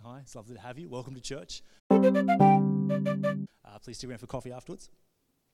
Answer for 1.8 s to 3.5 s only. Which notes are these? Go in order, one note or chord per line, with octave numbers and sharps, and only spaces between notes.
G3 C4 A4
C5
D5
F5
D3 G3 G5
D5
D5
D5